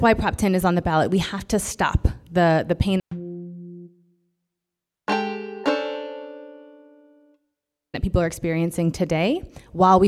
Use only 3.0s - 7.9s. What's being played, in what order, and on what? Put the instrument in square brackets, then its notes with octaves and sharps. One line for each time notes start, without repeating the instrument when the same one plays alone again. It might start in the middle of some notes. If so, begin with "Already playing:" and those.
[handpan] F3
[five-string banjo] G#3 G4 A4 G5
C#4 D4 A4 C5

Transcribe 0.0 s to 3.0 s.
why Prop 10 is on the ballot. We have to stop the, the pain